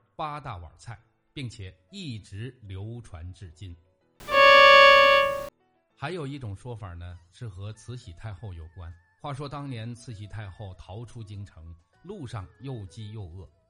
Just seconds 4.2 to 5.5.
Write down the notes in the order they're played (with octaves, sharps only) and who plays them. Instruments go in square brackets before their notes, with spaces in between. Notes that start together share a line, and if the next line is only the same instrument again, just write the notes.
[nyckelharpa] C#5 D5